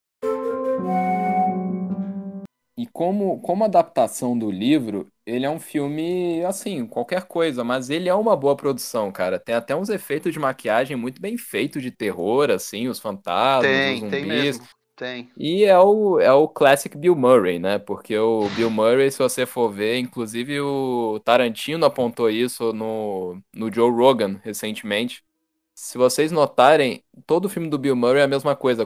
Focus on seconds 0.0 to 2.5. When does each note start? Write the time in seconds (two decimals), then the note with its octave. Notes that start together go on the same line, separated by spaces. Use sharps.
0.23 C4 A4
0.43 A#4
0.51 C4
0.64 C5
0.78 F#3
0.85 F#5
1.06 G#3
1.27 G3
1.48 F#3
1.68 F#3
1.90 G3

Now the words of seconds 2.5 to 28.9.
E como, como adaptação do livro, ele é um filme, assim, qualquer coisa, mas ele é uma boa produção, cara. Tem até uns efeitos de maquiagem muito bem feitos de terror, assim, os fantasmas, os tem, tem zumbis. mesmo. Tem. E é o, é o classic Bill Murray, né? Porque o Bill Murray, se você for ver, inclusive o Tarantino apontou isso no, no Joe Rogan recentemente. Se vocês notarem, todo filme do Bill Murray é a mesma coisa.